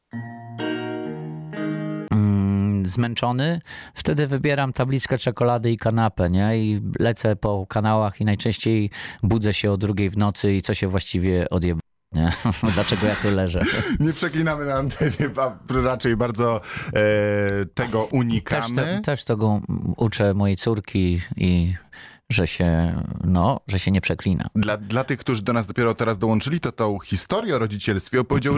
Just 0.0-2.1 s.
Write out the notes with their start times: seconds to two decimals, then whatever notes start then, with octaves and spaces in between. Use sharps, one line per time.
0.13 A#2
0.59 A#3 D#4 F#4 A#4
1.05 D#2
1.53 D#3 G#3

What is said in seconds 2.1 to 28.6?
zmęczony, wtedy wybieram tabliczkę czekolady i kanapę, nie? I lecę po kanałach i najczęściej budzę się o drugiej w nocy i co się właściwie odjeba. Nie? Dlaczego ja tu leżę? Nie przeklinamy na antenie, raczej bardzo e, tego Też, unikamy. te, też tego uczę mojej córki i że się, no, że się nie przeklina. Dla, dla tych, którzy do nas dopiero teraz dołączyli, to tą historię o rodzicielstwie opowiedział